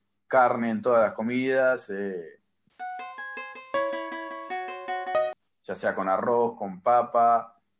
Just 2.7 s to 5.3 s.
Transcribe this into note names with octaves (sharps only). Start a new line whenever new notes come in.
F#5
C5
G#5
C5
C5
E4 C#5
E4
E4
E4
F#4
C5
F#4
F#4
D#5